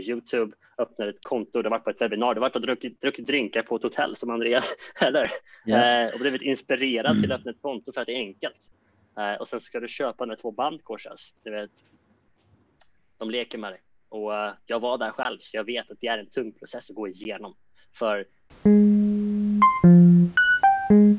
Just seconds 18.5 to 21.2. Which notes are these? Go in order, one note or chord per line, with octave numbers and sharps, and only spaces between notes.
G#3
C6
F3
F#6
G5
G#3